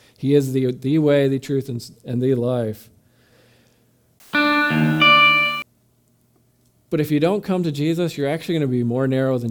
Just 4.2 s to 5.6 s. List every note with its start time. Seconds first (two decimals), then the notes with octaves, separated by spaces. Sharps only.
4.35 D4
4.70 D#2
5.02 D5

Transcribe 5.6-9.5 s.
But if you don't come to Jesus, you're actually going to be more narrow than